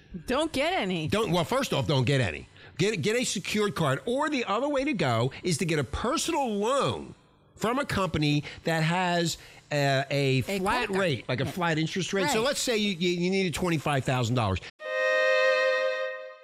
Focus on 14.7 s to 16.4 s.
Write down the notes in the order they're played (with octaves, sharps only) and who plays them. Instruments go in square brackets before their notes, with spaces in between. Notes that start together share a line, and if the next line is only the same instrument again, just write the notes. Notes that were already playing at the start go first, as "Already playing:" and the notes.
[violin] C5 D#5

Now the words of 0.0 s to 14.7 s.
Don't get any. Don't well, first off, don't get any. Get get a secured card, or the other way to go is to get a personal loan from a company that has uh, a flat card. rate, like a flat interest rate. So let's say you, you, you needed twenty five thousand dollars.